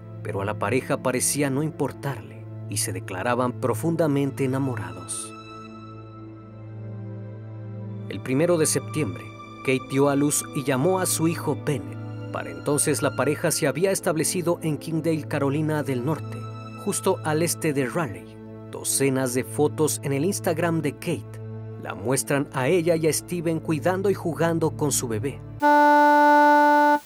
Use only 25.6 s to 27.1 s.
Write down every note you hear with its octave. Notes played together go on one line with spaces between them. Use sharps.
D4